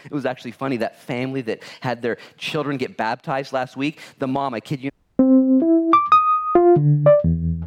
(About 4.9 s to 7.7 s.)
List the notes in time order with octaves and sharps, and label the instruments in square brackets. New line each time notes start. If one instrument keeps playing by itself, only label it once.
[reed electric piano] C4
E4
D6
D#6
F4
D3
D5
E2